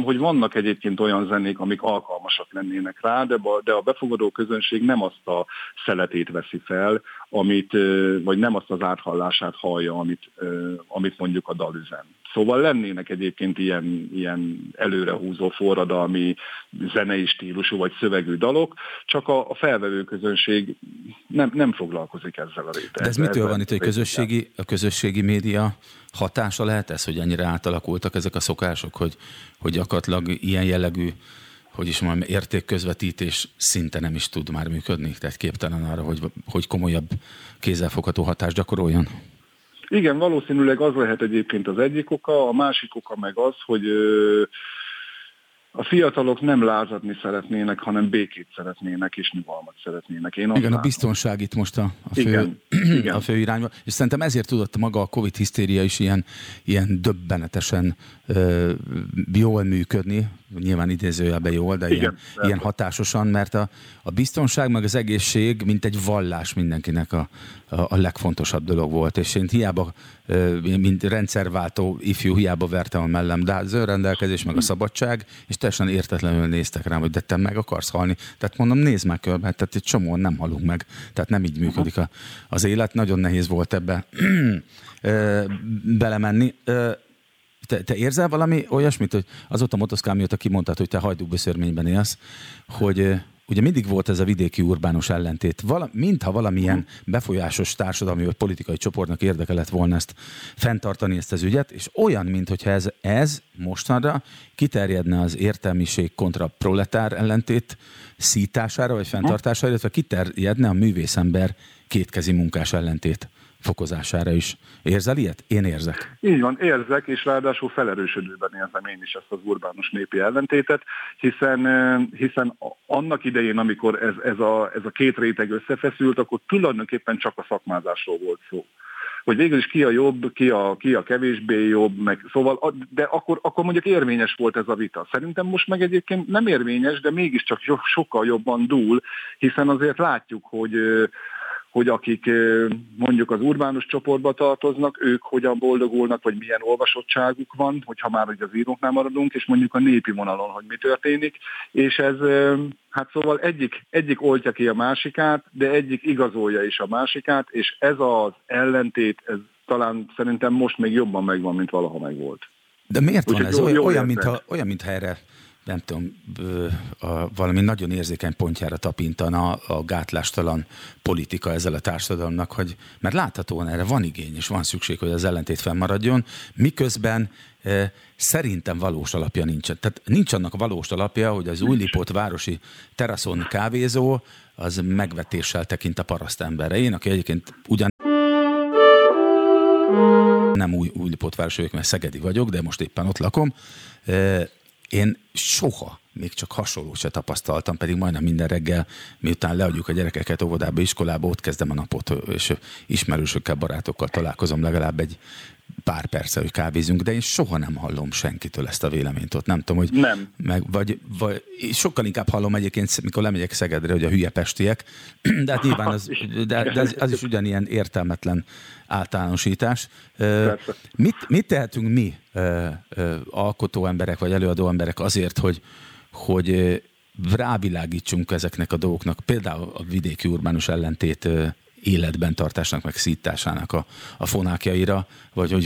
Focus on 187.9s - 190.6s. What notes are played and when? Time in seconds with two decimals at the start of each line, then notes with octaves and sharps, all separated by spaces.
188.02 D4
188.74 A4 D5
189.14 E4 G4
189.91 G#3 A#4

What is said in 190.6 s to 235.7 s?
nem új, Újlipót városi mert Szegedi vagyok, de most éppen ott lakom, e, én soha még csak hasonlót se tapasztaltam, pedig majdnem minden reggel, miután leadjuk a gyerekeket óvodába, iskolába, ott kezdem a napot, és ismerősökkel, barátokkal találkozom legalább egy pár perce, hogy kávézunk, de én soha nem hallom senkitől ezt a véleményt ott. Nem tudom, hogy nem. Meg, vagy, vagy sokkal inkább hallom egyébként, mikor lemegyek Szegedre, hogy a hülye pestiek, de hát nyilván az, de, de az, az, is ugyanilyen értelmetlen általánosítás. Mit, mit tehetünk mi alkotó emberek, vagy előadó emberek azért, hogy, hogy rávilágítsunk ezeknek a dolgoknak, például a vidéki urbánus ellentét életben tartásnak, meg szításának a, a fonákjaira, vagy hogy,